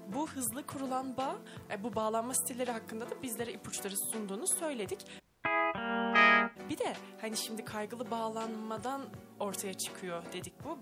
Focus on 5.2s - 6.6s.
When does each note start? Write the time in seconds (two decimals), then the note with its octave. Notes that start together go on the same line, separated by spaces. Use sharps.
5.45 E4 G#4
5.75 G3 A#3
6.14 E4 G#4 D#5